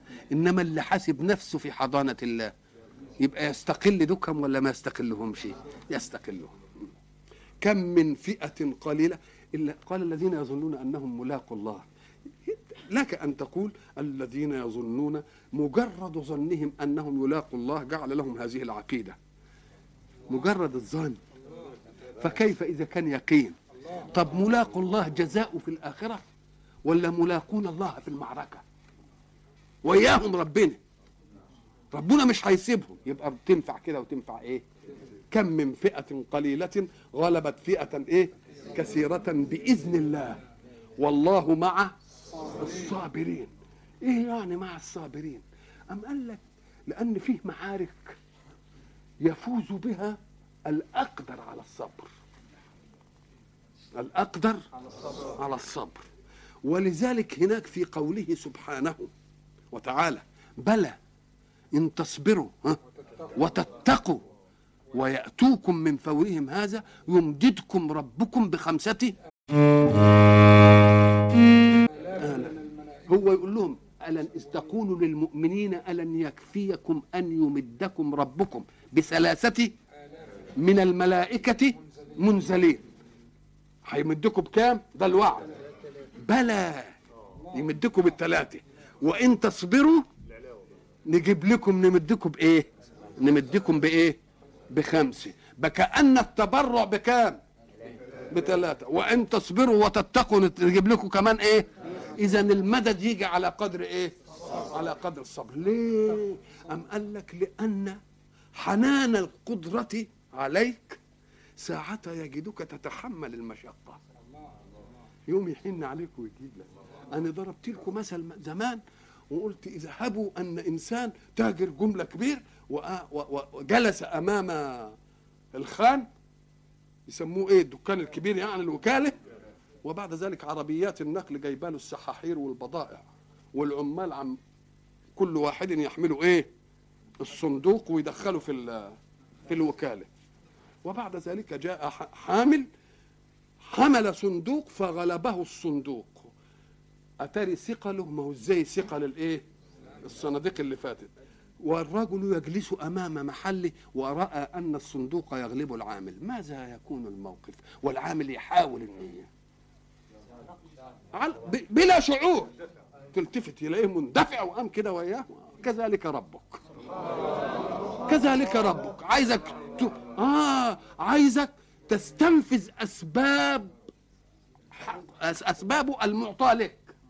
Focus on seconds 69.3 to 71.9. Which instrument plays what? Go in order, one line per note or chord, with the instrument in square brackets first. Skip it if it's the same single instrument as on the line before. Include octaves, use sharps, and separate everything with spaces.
[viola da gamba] D3
G#2
A#3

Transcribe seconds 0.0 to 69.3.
إنما اللي حاسب نفسه في حضانة الله يبقى يستقل دكهم ولا ما يستقلهمش يستقلهم. كم من فئة قليلة الا قال الذين يظنون أنهم ملاقوا الله. لك أن تقول الذين يظنون مجرد ظنهم أنهم يلاقوا الله جعل لهم هذه العقيدة. مجرد الظن. فكيف إذا كان يقين؟ طب ملاقوا الله جزاء في الآخرة ولا ملاقون الله في المعركة؟ وياهم ربنا. ربنا مش هيسيبهم. يبقى تنفع كده وتنفع إيه؟ كم من فئة قليلة غلبت فئة إيه؟ كثيرة بإذن الله. والله مع الصابرين. إيه يعني مع الصابرين؟ أم قال لك لأن فيه معارك يفوز بها الأقدر على الصبر. الأقدر على الصبر. ولذلك هناك في قوله سبحانه وتعالى بلى إن تصبروا ها وتتقوا ويأتوكم من فورهم هذا يمددكم ربكم بخمسة